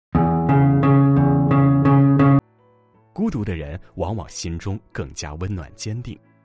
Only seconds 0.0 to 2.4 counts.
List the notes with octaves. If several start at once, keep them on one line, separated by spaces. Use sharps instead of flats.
E2
C#3
C#3
E2
C#3
C#3
C#3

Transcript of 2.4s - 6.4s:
孤独的人往往心中更加温暖坚定，